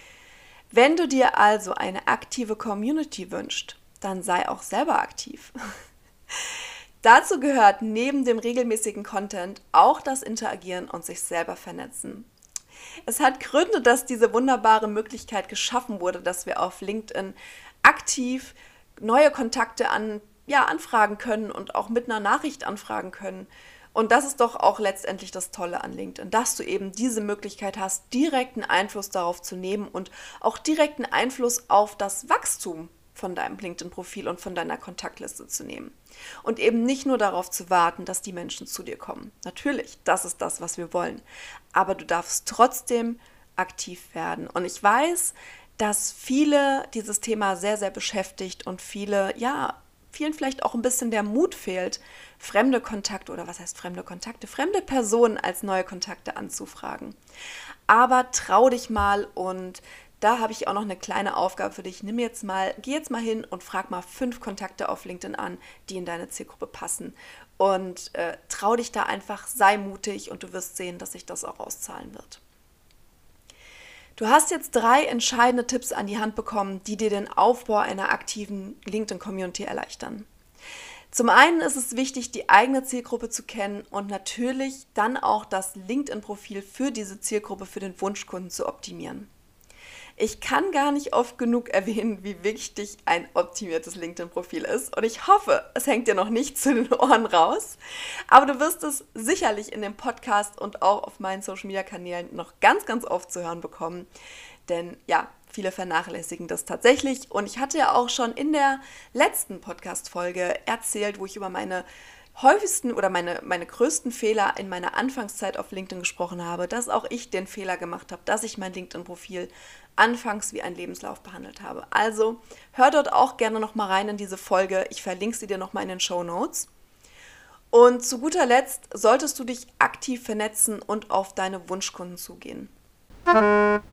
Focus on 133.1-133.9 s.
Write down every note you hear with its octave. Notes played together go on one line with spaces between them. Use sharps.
F4
A3
G#3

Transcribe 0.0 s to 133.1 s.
Wenn du dir also eine aktive Community wünschst, dann sei auch selber aktiv. Dazu gehört neben dem regelmäßigen Content auch das Interagieren und sich selber vernetzen. Es hat Gründe, dass diese wunderbare Möglichkeit geschaffen wurde, dass wir auf LinkedIn aktiv neue Kontakte an, ja, anfragen können und auch mit einer Nachricht anfragen können. Und das ist doch auch letztendlich das Tolle an LinkedIn, dass du eben diese Möglichkeit hast, direkten Einfluss darauf zu nehmen und auch direkten Einfluss auf das Wachstum von deinem LinkedIn-Profil und von deiner Kontaktliste zu nehmen. Und eben nicht nur darauf zu warten, dass die Menschen zu dir kommen. Natürlich, das ist das, was wir wollen. Aber du darfst trotzdem aktiv werden. Und ich weiß, dass viele dieses Thema sehr, sehr beschäftigt und viele, ja, vielen vielleicht auch ein bisschen der Mut fehlt, fremde Kontakte oder was heißt fremde Kontakte, fremde Personen als neue Kontakte anzufragen. Aber trau dich mal und da habe ich auch noch eine kleine Aufgabe für dich. Nimm jetzt mal, geh jetzt mal hin und frag mal fünf Kontakte auf LinkedIn an, die in deine Zielgruppe passen. Und äh, trau dich da einfach, sei mutig und du wirst sehen, dass sich das auch auszahlen wird. Du hast jetzt drei entscheidende Tipps an die Hand bekommen, die dir den Aufbau einer aktiven LinkedIn-Community erleichtern. Zum einen ist es wichtig, die eigene Zielgruppe zu kennen und natürlich dann auch das LinkedIn-Profil für diese Zielgruppe, für den Wunschkunden zu optimieren. Ich kann gar nicht oft genug erwähnen, wie wichtig ein optimiertes LinkedIn-Profil ist. Und ich hoffe, es hängt dir noch nicht zu den Ohren raus. Aber du wirst es sicherlich in dem Podcast und auch auf meinen Social-Media-Kanälen noch ganz, ganz oft zu hören bekommen. Denn ja, viele vernachlässigen das tatsächlich. Und ich hatte ja auch schon in der letzten Podcast-Folge erzählt, wo ich über meine häufigsten oder meine, meine größten Fehler in meiner Anfangszeit auf LinkedIn gesprochen habe, dass auch ich den Fehler gemacht habe, dass ich mein LinkedIn-Profil anfangs wie ein Lebenslauf behandelt habe. Also hör dort auch gerne nochmal rein in diese Folge. Ich verlinke sie dir nochmal in den Show Notes. Und zu guter Letzt solltest du dich aktiv vernetzen und auf deine Wunschkunden zugehen.